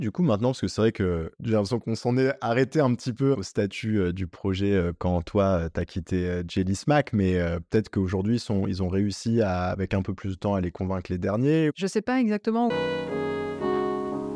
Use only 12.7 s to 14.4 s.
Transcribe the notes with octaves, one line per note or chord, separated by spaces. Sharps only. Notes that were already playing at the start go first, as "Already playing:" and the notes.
Already playing: F#2 D#3 A#3 C#4 B4
F#2 D#3 A#3 C#4 G#4
C#2 C#3 G#3 D#4 F#4
C#3 G#3 D#4